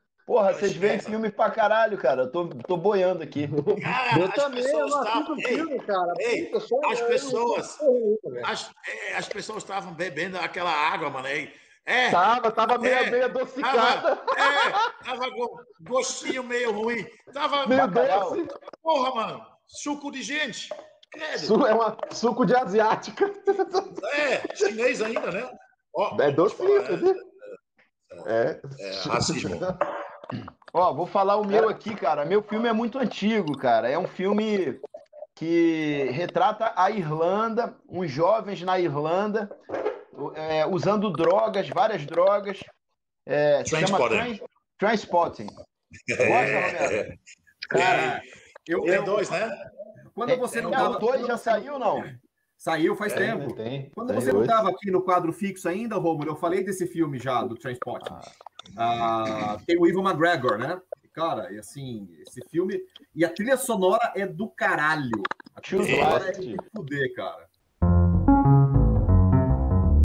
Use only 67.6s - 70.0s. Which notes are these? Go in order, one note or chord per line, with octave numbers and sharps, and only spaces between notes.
F2
F#1
C#4
C#3
A1
F#1
F#2
C3
C2
F#2
D1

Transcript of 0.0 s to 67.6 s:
Porra, vocês veem filme pra caralho, cara. Eu tô, tô boiando aqui. Cara, Eu as também, eu não assisto Ei, filme, cara. ei, Puta, as pessoas- as, é, as pessoas estavam bebendo aquela água, mano. Aí. É, Tava, tava meio, É, meio adocicada. tava, é, tava go- gostinho meio ruim. Tava, meio doce. porra, mano, suco de gente. Credo. Su- é uma suco de asiática. É, chinês ainda, né? Ó, É docinho, falar, entendeu? É. É, racismo. Ó, vou falar o meu aqui, cara. Meu filme é muito antigo, cara. É um filme que retrata a Irlanda, uns jovens na Irlanda, é, usando drogas, várias drogas. É, se chama Transporting. Trans- Transporting. Gosta, Romero? Cara, eu, Tem eu- dois, né? quando você não É, o dois já saiu, não? Saiu faz Tem, tempo. tem. Quando tem você não estava aqui no quadro fixo ainda, Romulo, eu falei desse filme já, do Transport. Ah, tem o Ivo McGregor, né? cara, e assim, esse filme. E a trilha sonora é do caralho. A trilha Tio sonora é de fuder, cara.